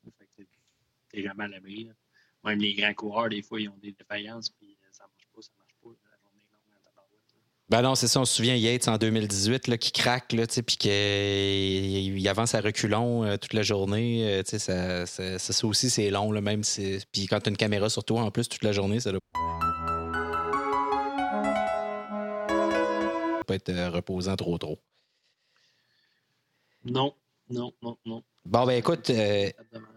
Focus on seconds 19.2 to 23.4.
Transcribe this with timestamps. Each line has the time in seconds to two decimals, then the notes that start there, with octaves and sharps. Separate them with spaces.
19.35 E2 B5
19.61 E6
19.74 E2
19.88 E6
20.14 G#4 F#6
20.33 E6
20.53 C#4 C#6
20.73 B5
20.92 C#4 G#5
21.18 F#5
21.32 G#3
21.44 E5
21.56 F#5
21.67 G#3 E5
22.09 G#3
22.49 E4 C#5
22.71 C#5
22.75 B4
22.88 E4
23.01 C#5